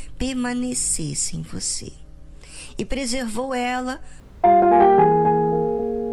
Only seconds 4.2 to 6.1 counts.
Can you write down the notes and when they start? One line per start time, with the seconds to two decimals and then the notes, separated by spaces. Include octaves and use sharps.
4.44 G3 F4 F5
4.62 F4 F5
4.71 A#3 G#5
4.80 G4 G5
4.98 E3 G#4 G#5
5.25 A#3 G#4 G#5
5.52 A#3
5.79 A#3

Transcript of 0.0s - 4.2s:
permanecesse em você e preservou ela